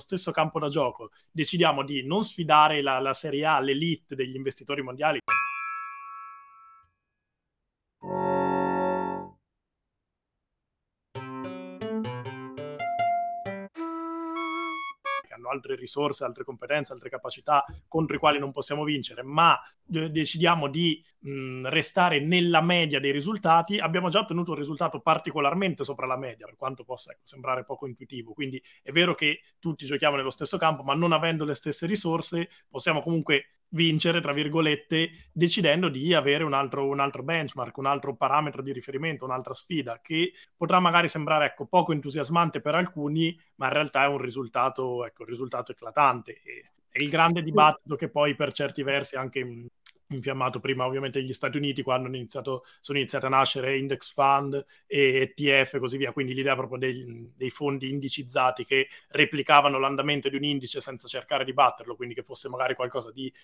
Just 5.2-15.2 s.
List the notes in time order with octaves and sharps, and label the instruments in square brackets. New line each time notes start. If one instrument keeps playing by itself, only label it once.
[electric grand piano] C#6 E6 G#6 D7 D#7
[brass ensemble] F#1 C#3 F#3 C#4 A5 A#5
[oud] C3
F#3
A3
B2
C3
D3
F5
F5
G3
[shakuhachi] E4
[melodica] C#6
C#5 C#6 D6